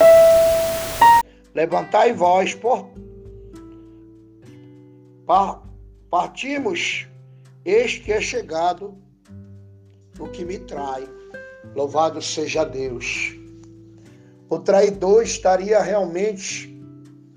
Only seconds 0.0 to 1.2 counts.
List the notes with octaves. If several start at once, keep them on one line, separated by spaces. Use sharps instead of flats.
E5
A#5